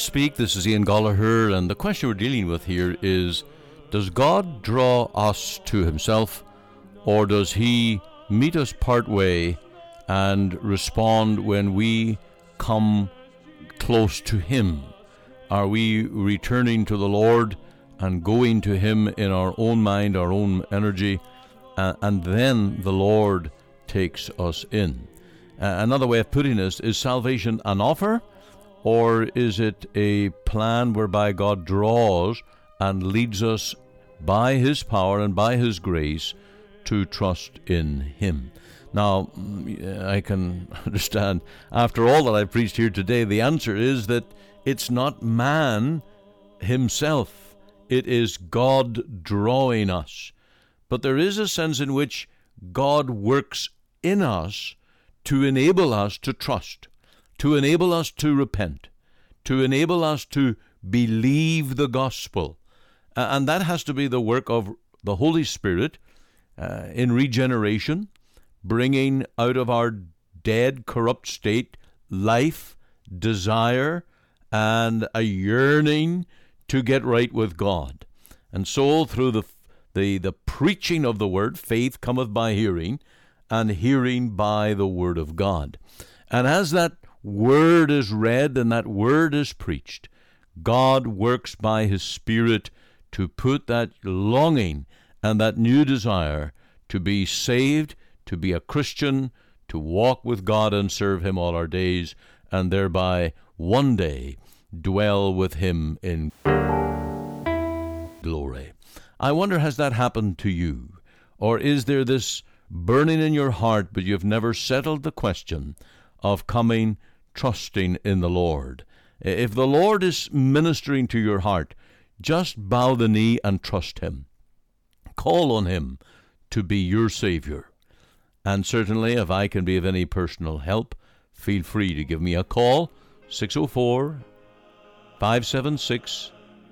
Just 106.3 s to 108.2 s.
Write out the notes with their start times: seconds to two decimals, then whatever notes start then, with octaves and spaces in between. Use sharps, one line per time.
106.45 D2 D3 F#3 A#3 G4 F#5
106.69 G#5 A5
106.83 F#5
107.46 E2 E4